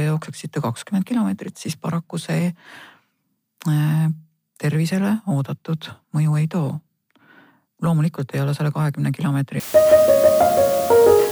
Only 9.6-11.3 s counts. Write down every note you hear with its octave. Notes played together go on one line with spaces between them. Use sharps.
D#5
D#5
C#5
D#5
F5
C#5
A#4
G#4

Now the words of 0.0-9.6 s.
ja jookseksite kakskümmend kilomeetrit, siis paraku see tervisele oodatud mõju ei too loomulikult ei ole selle kahekümne kilomeetri